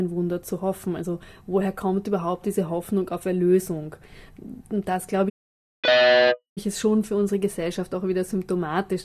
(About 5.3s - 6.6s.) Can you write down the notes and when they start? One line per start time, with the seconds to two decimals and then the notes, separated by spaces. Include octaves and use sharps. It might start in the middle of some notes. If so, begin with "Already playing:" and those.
5.85 B4 D#5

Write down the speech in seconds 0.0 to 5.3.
ein Wunder zu hoffen? Also woher kommt überhaupt diese Hoffnung auf Erlösung? Und das, glaube